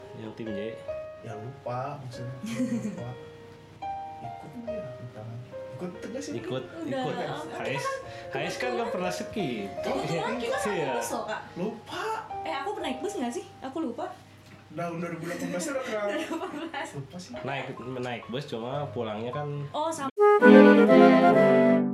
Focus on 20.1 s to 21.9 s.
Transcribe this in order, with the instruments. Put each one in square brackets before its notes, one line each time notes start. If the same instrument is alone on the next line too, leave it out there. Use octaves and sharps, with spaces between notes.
[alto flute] G#4
[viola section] G#3 B3 D4 [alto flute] B4
[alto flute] C5
B4
A#4
[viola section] F3 G#3 C4 [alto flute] E5
[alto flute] F5
E5
F5
[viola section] D3 G3 B3 [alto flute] E5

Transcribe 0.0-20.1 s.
yang tim J. ya lupa maksudnya lupa ikut nggak ya lupa ikut tegas sih Ikut, Udah. ikut. Hais, Hais kan gak pernah skip. Kebetulan kita sama Iya. bus loh kak. lupa Eh aku pernah naik bus nggak sih? Aku lupa. tahun 2018 udah kenal lupa sih Naik naik bus cuma pulangnya kan Oh, sama.